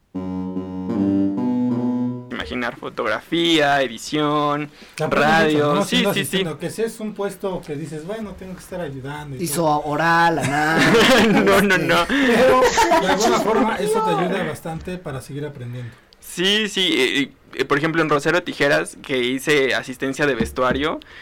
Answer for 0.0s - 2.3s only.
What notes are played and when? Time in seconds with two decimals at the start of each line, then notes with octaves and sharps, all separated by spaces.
0.15 F#2
0.55 F#2
0.89 A#2
0.96 G2
1.37 B2
1.70 A#2
1.77 B2